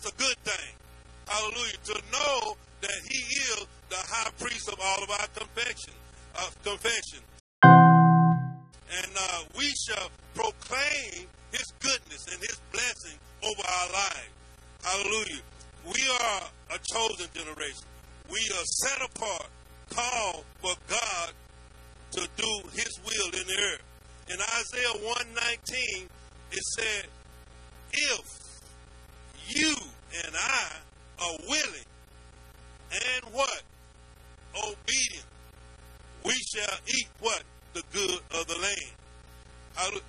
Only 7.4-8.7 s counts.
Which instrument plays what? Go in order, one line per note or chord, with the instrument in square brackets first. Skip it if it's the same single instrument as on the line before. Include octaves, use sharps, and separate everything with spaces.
[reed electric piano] C3 E3 F#5 C6 G6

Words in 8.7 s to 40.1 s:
And uh, we shall proclaim his goodness and his blessing over our lives. Hallelujah. We are a chosen generation. We are set apart, called for God to do his will in the earth. In Isaiah 119, it said, If you and I are willing and what? Obedient, we shall eat what? The good of the land.